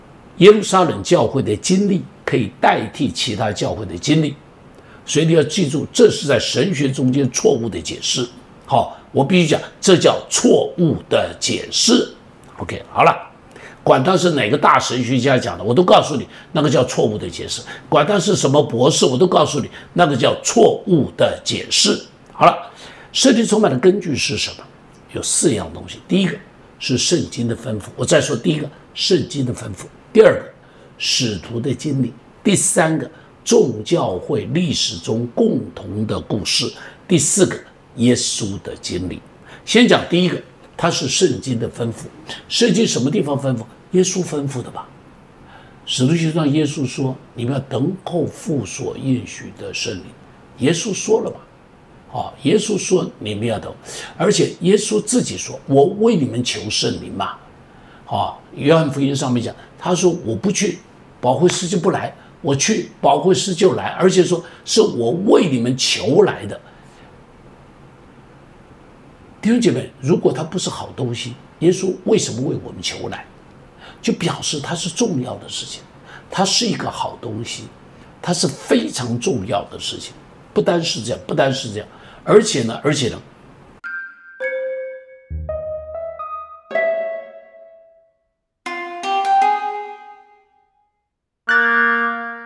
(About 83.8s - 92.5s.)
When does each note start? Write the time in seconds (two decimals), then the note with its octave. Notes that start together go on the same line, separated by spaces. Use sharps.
83.84 F6 G6
84.40 C5 G#6 C#7
85.31 D#2
85.49 D#5
85.94 E5
86.19 D#6
86.71 C#5 E5
88.66 F4
89.03 G4
89.25 G5
89.42 G#4
91.49 A#3 F#6 A6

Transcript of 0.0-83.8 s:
耶路撒冷教会的经历可以代替其他教会的经历，所以你要记住，这是在神学中间错误的解释。好，我必须讲，这叫错误的解释。OK，好了，管他是哪个大神学家讲的，我都告诉你，那个叫错误的解释。管他是什么博士，我都告诉你，那个叫错误的解释。好了，圣经充满的根据是什么？有四样东西。第一个是圣经的吩咐。我再说第一个，圣经的吩咐。第二个，使徒的经历；第三个，众教会历史中共同的故事；第四个，耶稣的经历。先讲第一个，它是圣经的吩咐。圣经什么地方吩咐？耶稣吩咐的吧？使徒行传，耶稣说：“你们要等候父所应许的圣灵。”耶稣说了嘛？啊，耶稣说你们要等，而且耶稣自己说：“我为你们求圣灵嘛。”啊，约翰福音上面讲。他说：“我不去，保惠师就不来；我去，保惠师就来。而且说是我为你们求来的。”弟兄姐妹，如果他不是好东西，耶稣为什么为我们求来？就表示它是重要的事情，它是一个好东西，它是非常重要的事情。不单是这样，不单是这样，而且呢，而且呢，